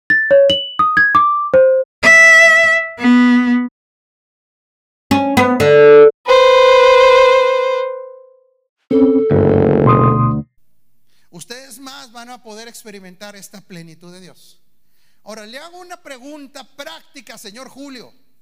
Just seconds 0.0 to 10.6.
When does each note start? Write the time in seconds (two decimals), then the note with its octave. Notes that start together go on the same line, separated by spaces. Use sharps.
0.10 A6
0.31 C#5
0.50 F#7
0.79 D#6
0.97 G#6
1.15 D6
1.54 C5
2.03 E5
2.99 B3
5.11 C#4
5.37 B3
5.60 D3
6.27 B4 C5
8.91 C4 C#4 A4
9.31 F#1 D2 G2
9.85 B2 C6 D#6